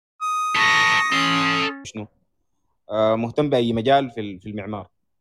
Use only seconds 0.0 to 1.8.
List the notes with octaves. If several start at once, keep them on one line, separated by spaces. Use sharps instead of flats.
D#6
A4 B4 C#6 A#6
C#4 A4 C6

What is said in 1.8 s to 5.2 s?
شنو. آه مهتم بأي مجال في المعمار.